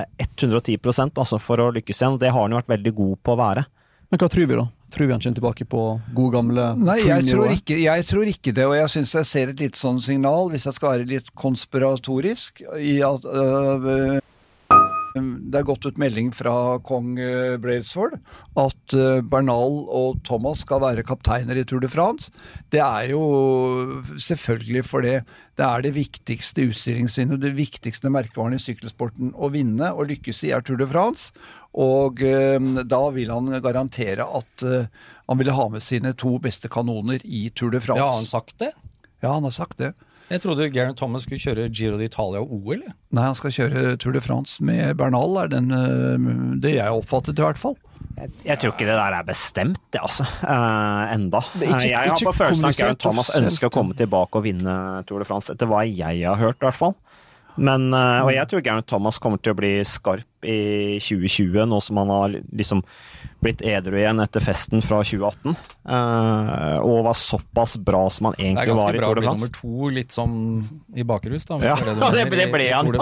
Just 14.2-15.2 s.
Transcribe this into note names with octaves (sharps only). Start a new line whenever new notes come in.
D#6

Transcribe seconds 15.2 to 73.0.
det er gått ut melding fra kong øh, Brailsford at øh, Bernal og Thomas skal være kapteiner i Tour de France. Det er jo selvfølgelig for det Det er det viktigste utstillingsvinduet, det viktigste merkevaren i sykkelsporten å vinne og lykkes i er Tour de France. Og øh, da vil han garantere at øh, han ville ha med sine to beste kanoner i Tour de France. Ja, har han sagt det? Ja, han har sagt det. Jeg trodde Garen Thomas skulle kjøre Giro d'Italia og OL. Nei, han skal kjøre Tour de France med Bernal, er den, øh, det jeg oppfattet i hvert fall. Jeg, jeg tror ikke det der er bestemt, det, altså. Uh, enda. Det ikke- Eh, jeg har på følelsen at Garen Thomas ønsker å komme tilbake og vinne Tour de France, etter hva jeg har hørt, i hvert fall. Men, eh, og jeg tror Garen Thomas kommer til å bli skarp i 2020, nå som han har liksom blitt edru igjen etter festen fra 2018. Uh, og var såpass bra som han egentlig var i Torlefrans. Det er ganske bra å bli nummer to litt sånn i bakrus, da. Ja, det- mener, det ble i- i han Tour jo.